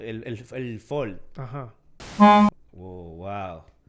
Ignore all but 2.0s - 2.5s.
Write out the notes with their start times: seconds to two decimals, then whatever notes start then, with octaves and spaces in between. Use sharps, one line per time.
2.20 G#3